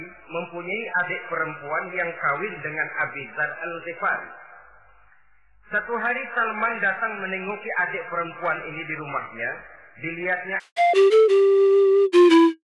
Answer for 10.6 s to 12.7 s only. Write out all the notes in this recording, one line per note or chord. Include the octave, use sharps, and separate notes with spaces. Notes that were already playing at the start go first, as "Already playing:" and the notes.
F5
G4
A4
G4
F4
E4